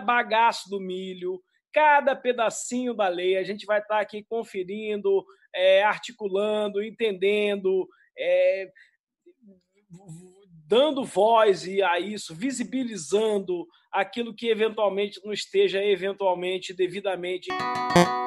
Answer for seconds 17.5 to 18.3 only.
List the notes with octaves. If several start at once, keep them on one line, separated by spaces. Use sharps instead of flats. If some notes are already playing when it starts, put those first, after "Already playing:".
Already playing: D4 F#4
B3
B3
F#4
F3
B3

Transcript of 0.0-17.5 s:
bagaço do milho, cada pedacinho da lei. A gente vai estar aqui conferindo, é, articulando, entendendo, é, dando voz a isso, visibilizando aquilo que eventualmente não esteja eventualmente devidamente